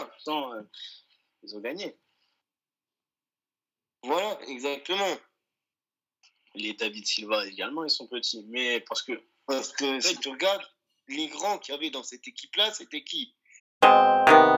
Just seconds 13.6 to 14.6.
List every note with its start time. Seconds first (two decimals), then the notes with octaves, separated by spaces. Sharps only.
13.82 B2 G#3 C4
14.27 C3 D#3 B3